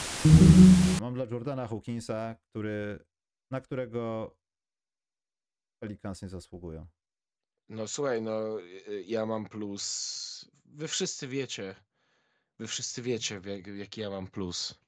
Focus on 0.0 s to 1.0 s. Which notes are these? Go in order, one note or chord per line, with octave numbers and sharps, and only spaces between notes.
D#3
E2
F#3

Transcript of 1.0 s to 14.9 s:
Mam dla Jordana Hawkinsa, który, na którego Pelicans nie zasługują. No słuchaj, no y, ja mam plus. Wy wszyscy wiecie. Wy wszyscy wiecie, jak, jaki ja mam plus.